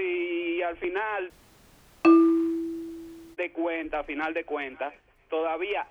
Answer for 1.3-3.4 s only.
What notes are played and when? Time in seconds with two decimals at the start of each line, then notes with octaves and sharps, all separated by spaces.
2.05 E4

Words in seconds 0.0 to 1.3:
y, al final